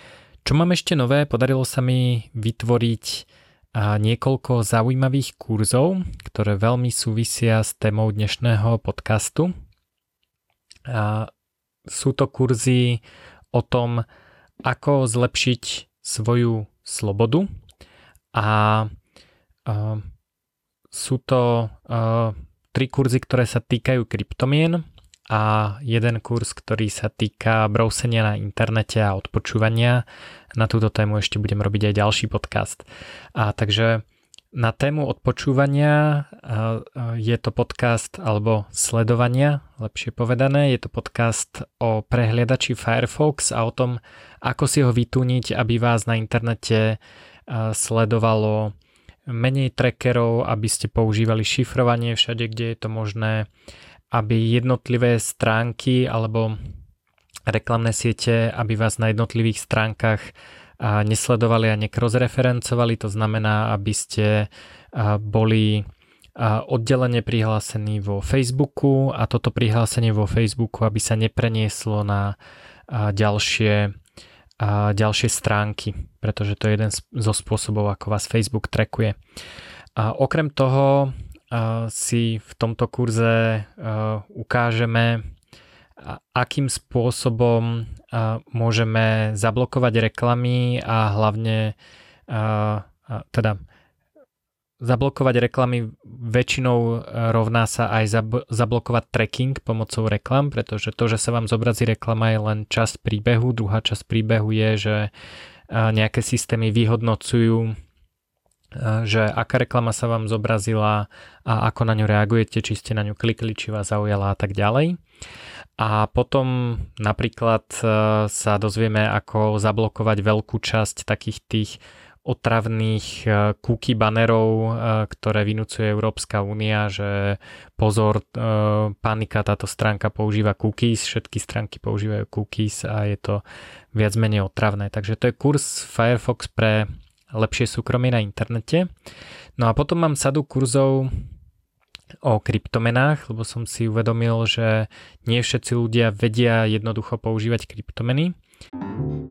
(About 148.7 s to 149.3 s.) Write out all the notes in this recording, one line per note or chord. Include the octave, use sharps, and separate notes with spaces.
F2
G2
A2
D2 C3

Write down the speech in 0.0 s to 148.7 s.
Čo mám ešte nové? Podarilo sa mi vytvoriť niekoľko zaujímavých kurzov, ktoré veľmi súvisia s témou dnešného podcastu. Sú to kurzy o tom, ako zlepšiť svoju slobodu a uh, sú to uh, tri kurzy, ktoré sa týkajú kryptomien a jeden kurz, ktorý sa týka brousenia na internete a odpočúvania. Na túto tému ešte budem robiť aj ďalší podcast. A takže na tému odpočúvania je to podcast alebo sledovania, lepšie povedané, je to podcast o prehliadači Firefox a o tom, ako si ho vytúniť, aby vás na internete sledovalo menej trackerov, aby ste používali šifrovanie všade, kde je to možné, aby jednotlivé stránky alebo reklamné siete, aby vás na jednotlivých stránkach a nesledovali a nekrozreferencovali, to znamená, aby ste boli oddelenie prihlásení vo Facebooku a toto prihlásenie vo Facebooku, aby sa neprenieslo na ďalšie, ďalšie stránky, pretože to je jeden zo spôsobov, ako vás Facebook trackuje. A okrem toho si v tomto kurze ukážeme akým spôsobom môžeme zablokovať reklamy a hlavne teda zablokovať reklamy väčšinou e, rovná sa aj zablokovať tracking pomocou reklam, pretože to, že sa vám zobrazí reklama je len časť príbehu. Druhá časť príbehu je, že nejaké systémy vyhodnocujú že aká reklama sa vám zobrazila a ako na ňu reagujete, či ste na ňu klikli, či vás zaujala a tak ďalej. A potom napríklad e, sa dozvieme, ako zablokovať veľkú časť takých tých otravných e, cookie banerov, e, ktoré vynúcuje Európska únia, že pozor, panika, táto stránka používa cookies, všetky stránky používajú cookies a je to viac menej otravné. Takže to je kurz Firefox pre lepšie súkromie na internete. No a potom mám sadu kurzov o kryptomenách, lebo som si uvedomil, že nie všetci ľudia vedia jednoducho používať kryptomeny.